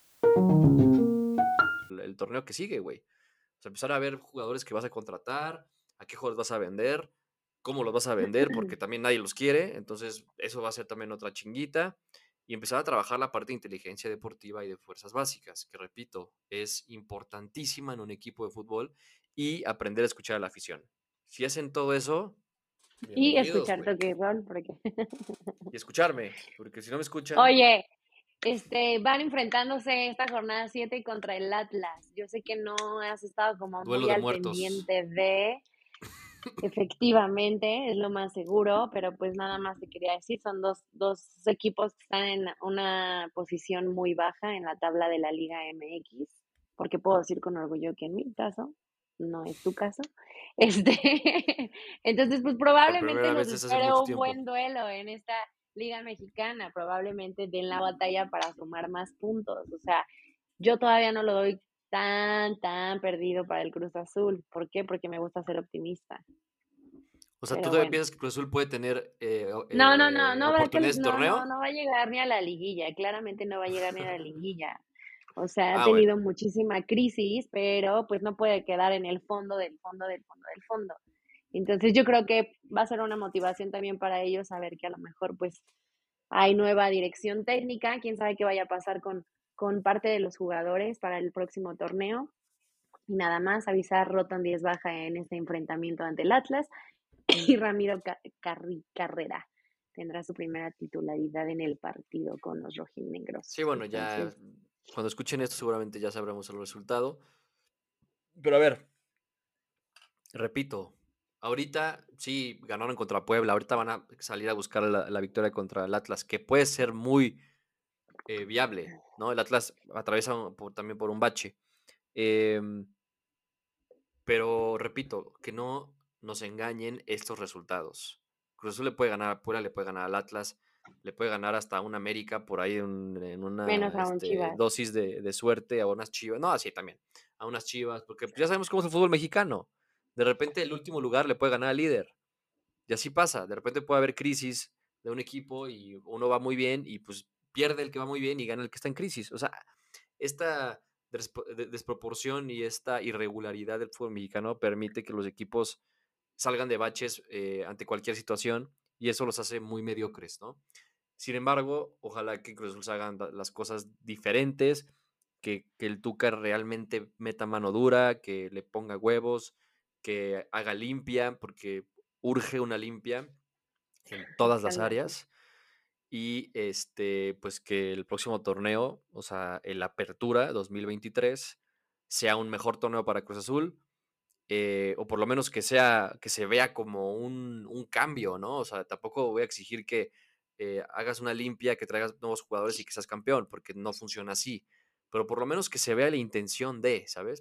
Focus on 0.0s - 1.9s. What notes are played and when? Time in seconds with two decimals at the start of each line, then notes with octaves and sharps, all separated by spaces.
0.23 A#4
0.36 F#3
0.49 D#3
0.63 C#2
0.79 C3
0.98 A#3
1.38 F#5
1.59 F6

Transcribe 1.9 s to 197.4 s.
torneo que sigue, güey. O sea, empezar a ver jugadores que vas a contratar, a qué jugadores vas a vender, cómo los vas a vender, porque también nadie los quiere, entonces eso va a ser también otra chinguita. y empezar a trabajar la parte de inteligencia deportiva y de fuerzas básicas, que repito, es importantísima en un equipo de fútbol y aprender a escuchar a la afición. Si hacen todo eso... Y escuchar toque rol, porque... Y escucharme, porque si no me escuchan... Oye, este, van enfrentándose esta jornada 7 contra el Atlas. Yo sé que no has estado como muy al pendiente de Efectivamente, es lo más seguro, pero pues nada más te quería decir, son dos, dos equipos que están en una posición muy baja en la tabla de la Liga MX, porque puedo decir con orgullo que en mi caso, no es tu caso, este, entonces pues probablemente nos espere un buen duelo en esta Liga Mexicana, probablemente den la batalla para sumar más puntos, o sea, yo todavía no lo doy tan, tan perdido para el Cruz Azul. ¿Por qué? Porque me gusta ser optimista. O sea, ¿tú todavía piensas que Cruz Azul puede tener eh, no, no, no, no, va torneo? No, va a llegar ni a la liguilla, claramente no va a llegar ni a la liguilla. O sea, ha ah, tenido muchísima crisis, pero pues no puede quedar en el fondo del fondo del fondo del fondo. Entonces yo creo que va a ser una motivación también para ellos saber que a lo mejor pues hay nueva dirección técnica, quién sabe qué vaya a pasar con, con parte de los jugadores para el próximo torneo. Y nada más avisar Roton 10 baja en este enfrentamiento ante el Atlas y Ramiro Carrera tendrá su primera titularidad en el partido con los rojinegros. Sí, bueno, ya cuando escuchen esto seguramente ya sabremos el resultado. Pero a ver, repito, ahorita sí ganaron contra Puebla, ahorita van a salir a buscar la victoria contra el Atlas, que puede ser muy eh, viable, ¿no? El Atlas atraviesa también por un bache. Em, pero repito, que no nos engañen estos resultados. Cruz Azul le puede ganar a Pura, le puede ganar al Atlas, le puede ganar hasta un América por ahí en, una este, dosis de, suerte, a unas chivas. No, así también, a unas chivas, porque ya sabemos cómo es el fútbol mexicano. De repente el último lugar le puede ganar al líder. Y así pasa. De repente puede haber crisis de un equipo y uno va muy bien y pues pierde el que va muy bien y gana el que está en crisis. O sea, esta desproporción y esta irregularidad del fútbol mexicano permite que los equipos salgan de baches eh, ante cualquier situación y eso los hace muy mediocres, ¿no? Sin embargo, ojalá que Cruz Azul hagan las cosas diferentes, que, que, el Tuca realmente meta mano dura, que le ponga huevos, que haga limpia, porque urge una limpia en todas las áreas. Y este, pues que el próximo torneo, o sea, el Apertura 2023, sea un mejor torneo para Cruz Azul, eh, o por lo menos que sea, que se vea como un, cambio, ¿no? O sea, tampoco voy a exigir que eh, hagas una limpia, que traigas nuevos jugadores y que seas campeón, porque no funciona así, pero por lo menos que se vea la intención de, ¿sabes?